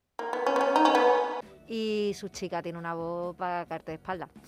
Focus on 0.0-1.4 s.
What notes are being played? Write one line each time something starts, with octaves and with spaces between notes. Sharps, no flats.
A#3
B3
C#4
B3
C#4
D#4
C#4
B3